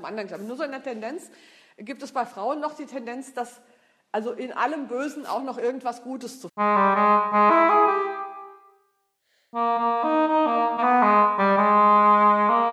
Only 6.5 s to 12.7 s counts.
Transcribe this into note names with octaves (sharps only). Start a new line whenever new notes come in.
G#3
G3
G#3
G#3
E4
G#4
G4
A#3
A#3
D#4
D#4
A#3
A#3
B3
G#3
G3
G#3
A#3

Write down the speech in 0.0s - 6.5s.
anderen, aber nur so in der Tendenz, gibt es bei Frauen noch die Tendenz, dass also in allem Bösen auch noch irgendwas Gutes zu